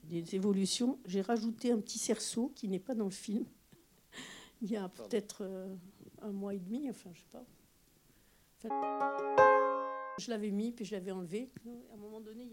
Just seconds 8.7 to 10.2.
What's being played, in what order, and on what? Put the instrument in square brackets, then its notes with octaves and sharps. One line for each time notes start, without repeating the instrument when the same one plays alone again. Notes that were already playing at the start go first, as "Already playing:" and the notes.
Already playing: [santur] C#4 G#4
D#5
C#4
G#4
[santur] G#4 [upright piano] C5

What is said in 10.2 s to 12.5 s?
je l'avais mis, puis je l'avais enlevé. À un moment donné, il